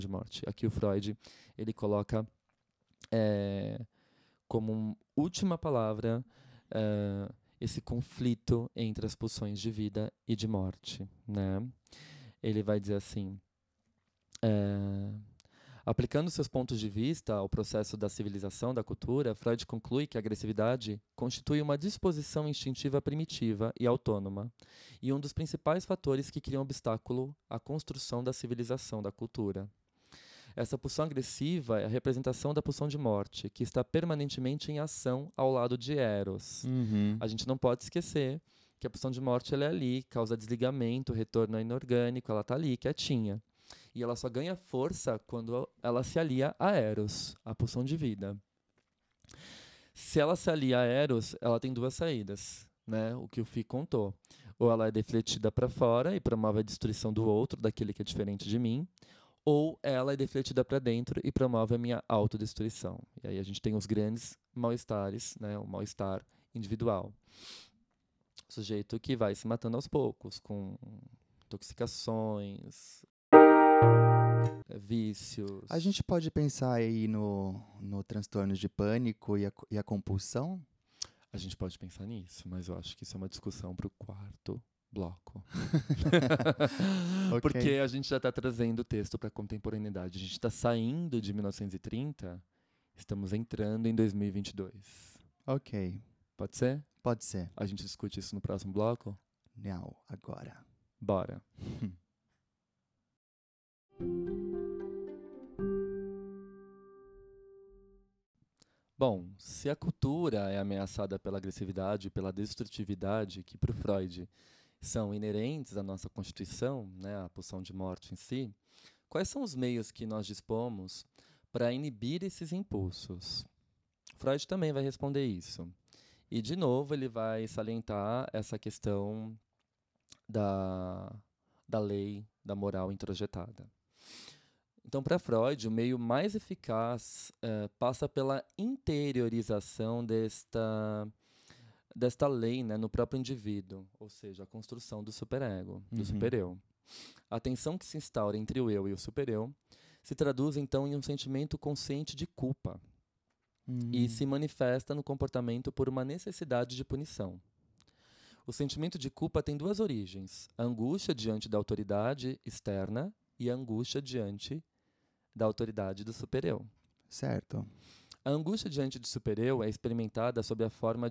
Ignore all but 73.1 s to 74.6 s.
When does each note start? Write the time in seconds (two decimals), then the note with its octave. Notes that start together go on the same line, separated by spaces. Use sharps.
73.33 D#4 G4 A#4
73.82 A#2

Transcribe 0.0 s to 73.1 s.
de morte. Aqui o Freud ele coloca é, como última palavra é, esse conflito entre as pulsões de vida e de morte, né? Ele vai dizer assim, é, aplicando seus pontos de vista ao processo da civilização da cultura, Freud conclui que a agressividade constitui uma disposição instintiva primitiva e autônoma, e um dos principais fatores que criam obstáculo à construção da civilização da cultura. Essa pulsão agressiva é a representação da pulsão de morte, que está permanentemente em ação ao lado de Eros. Uhum. A gente não pode esquecer que a pulsão de morte ela é ali, causa desligamento, retorno inorgânico, ela está ali, quietinha. E ela só ganha força quando ela se alia a Eros, a pulsão de vida. Se ela se alia a Eros, ela tem duas saídas, né? O que o Fi contou. Ou ela é defletida para fora e promove a destruição do outro, daquele que é diferente de mim, ou ela é defletida para dentro e promove a minha autodestruição. E aí a gente tem os grandes mal-estares, né, o mal-estar individual. Sujeito que vai se matando aos poucos, com intoxicações,